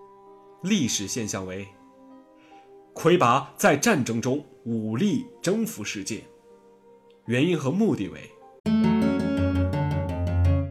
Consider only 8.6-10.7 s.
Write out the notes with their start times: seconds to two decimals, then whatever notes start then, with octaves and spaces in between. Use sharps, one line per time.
8.66 A3
8.84 F#3
9.02 C#4
9.19 C#4
9.37 F#2
9.55 F#2
9.73 D3
9.91 F#2
10.09 F2
10.27 F2
10.45 C#3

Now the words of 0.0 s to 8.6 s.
历史现象为：魁拔在战争中武力征服世界，原因和目的为：